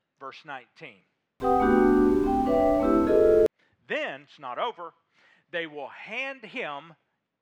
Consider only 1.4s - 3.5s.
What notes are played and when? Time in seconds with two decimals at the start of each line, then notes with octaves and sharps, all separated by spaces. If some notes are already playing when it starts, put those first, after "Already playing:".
1.41 C4 G4 B4 F#5 G5 D#6
1.60 A3 B3 D4 F#4 G4
2.23 C4 G5
2.46 D4 B4 C#5 E5
2.80 A3 C4 E4 G4
3.07 F4 G#4 A4 B4 D#5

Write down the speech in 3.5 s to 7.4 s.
Then it's not over. They will hand him,